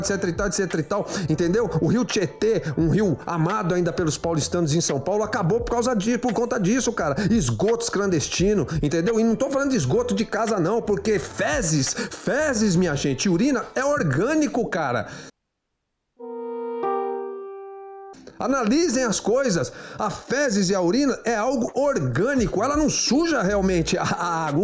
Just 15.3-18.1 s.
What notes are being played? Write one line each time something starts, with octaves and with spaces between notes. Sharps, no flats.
B3 A#4
G4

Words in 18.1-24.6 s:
Analisem as coisas. A fezes e a urina é algo orgânico, ela não suja realmente a água.